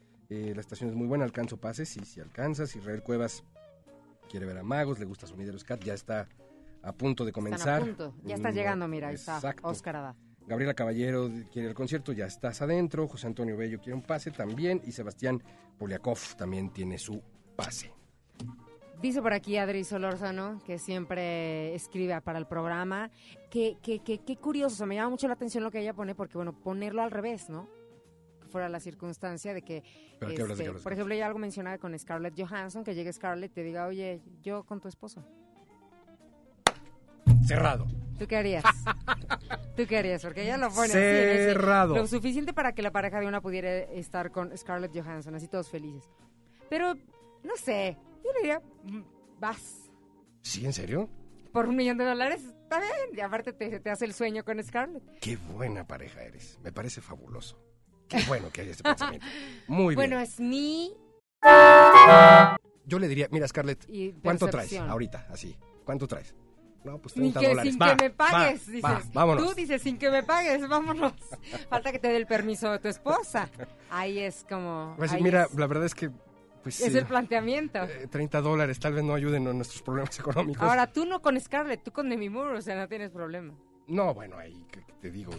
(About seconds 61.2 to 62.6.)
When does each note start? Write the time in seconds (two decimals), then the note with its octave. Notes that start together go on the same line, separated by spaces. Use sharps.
61.45 D4 D#4 F#4 E5 A5
61.93 B2 G4 G#5 C6 C#6
62.07 B2 E3 F#3 G3 E5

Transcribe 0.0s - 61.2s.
Eh, la estación es muy buena, alcanzo pases, sí, sí alcanzas. Israel Cuevas quiere ver a Magos, le gusta Sonidero Scat, ya está a punto de comenzar. Están a punto. Ya estás Mm, llegando, mira, ahí está. exacto. Oscar Ada. Gabriela Caballero quiere el concierto, ya estás adentro. José Antonio Bello quiere un pase también. Y Sebastián Poliakov también tiene su pase. Dice por aquí Adri Solórzano, que siempre escribe para el programa, que, que, que, que curioso, o sea, me llama mucho la atención lo que ella pone, porque bueno, ponerlo al revés, ¿no? Fuera la circunstancia de que, ¿Pero qué hablas de qué hablas? por ejemplo, ella algo mencionaba con Scarlett Johansson, que llegue Scarlett y te diga, oye, yo con tu esposo. Cerrado. ¿Tú qué harías? ¿Tú qué harías? Porque ella lo pone así, Cerrado. Lo suficiente para que la pareja de una pudiera estar con Scarlett Johansson, así todos felices. Pero, no sé, yo le diría, mm, vas. ¿Sí, en serio? Por un millón de dólares, está bien. Y aparte te, te hace el sueño con Scarlett. Qué buena pareja eres. Me parece fabuloso. Qué bueno que haya ese pensamiento. Muy bien. Bueno, es mi...